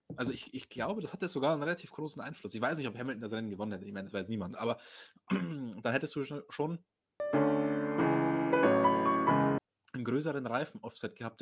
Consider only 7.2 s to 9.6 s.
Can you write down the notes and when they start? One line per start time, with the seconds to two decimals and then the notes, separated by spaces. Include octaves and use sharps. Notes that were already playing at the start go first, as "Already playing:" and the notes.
Already playing: D5
7.33 D2 D3 A3 C#4
7.98 C#2 C#3 E3
8.53 B4
8.63 A1 A2 F#3 C#5
8.84 B5
9.05 C#6
9.27 F#1 E2 C#3 G#3 B5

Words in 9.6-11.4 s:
einen größeren Reifen-Offset gehabt